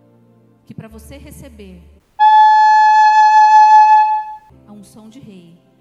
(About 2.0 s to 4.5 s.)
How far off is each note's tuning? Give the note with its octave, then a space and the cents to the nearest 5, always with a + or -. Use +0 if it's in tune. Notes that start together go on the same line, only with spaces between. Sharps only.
A5 -40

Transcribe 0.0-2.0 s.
que para você receber